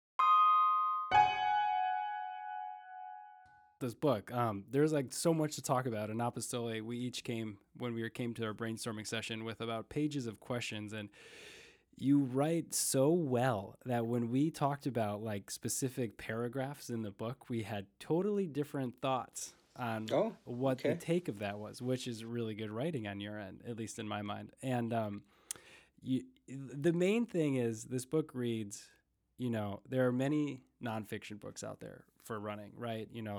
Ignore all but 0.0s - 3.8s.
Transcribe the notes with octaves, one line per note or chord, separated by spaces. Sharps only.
C6 D#6
F#5 G#5